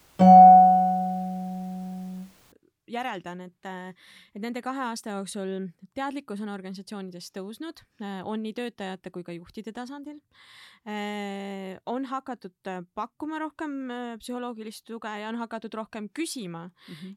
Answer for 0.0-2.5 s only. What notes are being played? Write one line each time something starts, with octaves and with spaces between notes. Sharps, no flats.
F#3 F#5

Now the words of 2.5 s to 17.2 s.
järeldan, et, äh, et nende kahe aasta jooksul teadlikkus on organisatsioonides tõusnud, äh, on nii töötajate kui ka juhtide tasandil. on hakatud pakkuma rohkem psühholoogilist tuge ja on hakatud rohkem küsima mm -hmm.